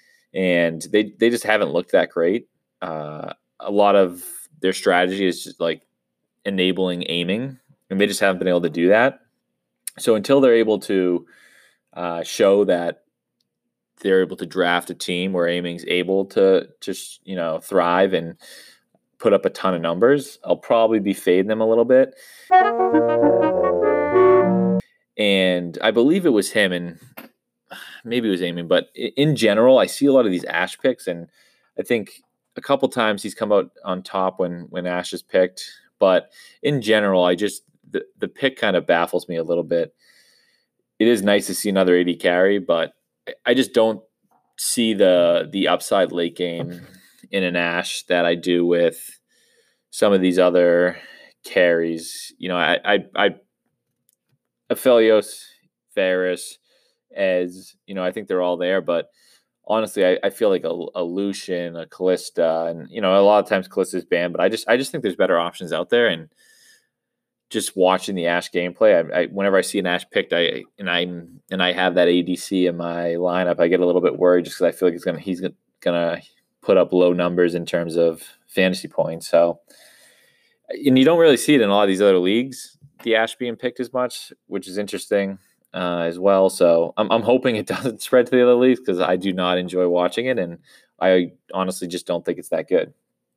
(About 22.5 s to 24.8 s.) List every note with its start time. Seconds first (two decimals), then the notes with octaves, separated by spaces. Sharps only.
22.52 F#4
22.61 A#3 G#4
22.77 F#4
22.91 A#2 D#4
23.07 D#4
23.21 F#3 D4
23.42 D#4
23.52 F2
23.62 F#4
23.82 D4 G#4
24.11 A#2 F#4
24.43 F#3